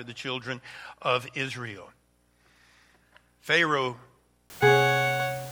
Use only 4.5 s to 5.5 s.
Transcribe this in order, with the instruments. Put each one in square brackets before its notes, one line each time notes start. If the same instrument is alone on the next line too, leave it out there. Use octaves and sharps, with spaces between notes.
[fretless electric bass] C3 [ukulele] G#4 [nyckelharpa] C#5 F#5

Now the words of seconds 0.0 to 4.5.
the children of Israel. Pharaoh